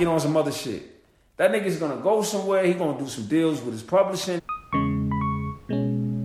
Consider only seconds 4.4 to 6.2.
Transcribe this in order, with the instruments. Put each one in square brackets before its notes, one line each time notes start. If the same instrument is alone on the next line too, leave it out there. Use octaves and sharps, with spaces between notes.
[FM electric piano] D#6
E2 C#3 G#3 C#6
B5
C#6
B2 G#3 C#4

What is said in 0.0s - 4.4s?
get on some other shit. That nigga's gonna go somewhere. He gonna do some deals with his publishing.